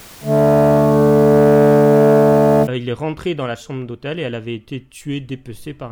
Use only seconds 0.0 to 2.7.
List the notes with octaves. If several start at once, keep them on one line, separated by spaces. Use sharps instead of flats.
D3 A3